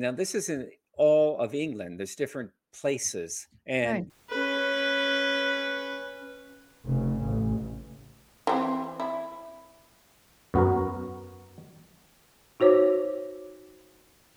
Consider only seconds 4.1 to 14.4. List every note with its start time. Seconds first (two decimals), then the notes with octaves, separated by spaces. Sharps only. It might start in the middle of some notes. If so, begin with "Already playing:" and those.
4.30 C#4 B4
6.86 F1 C#3
7.22 A1
8.47 E3 C4
9.00 E4
10.54 F#2 B3 F#4 A#4
12.60 D#4 F#4 C5 C#5 D6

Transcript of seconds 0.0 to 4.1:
Now, this isn't all of England. There's different places, and right.